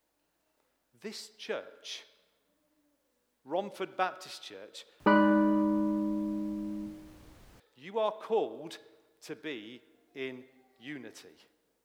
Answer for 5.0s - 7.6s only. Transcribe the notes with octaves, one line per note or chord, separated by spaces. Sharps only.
G#3 D#4 D5 B5 F#6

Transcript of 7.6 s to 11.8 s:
you are called to be in unity.